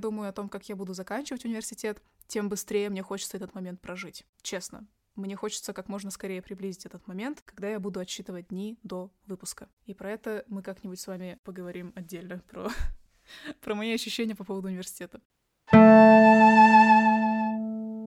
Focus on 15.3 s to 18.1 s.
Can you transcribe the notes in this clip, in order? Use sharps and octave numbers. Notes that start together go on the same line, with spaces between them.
A3 A5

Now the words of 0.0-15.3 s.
думаю о том, как я буду заканчивать университет, тем быстрее мне хочется этот момент прожить. Честно. Мне хочется как можно скорее приблизить этот момент, когда я буду отсчитывать дни до выпуска. И про это мы как-нибудь с вами поговорим отдельно, про, про мои ощущения по поводу университета.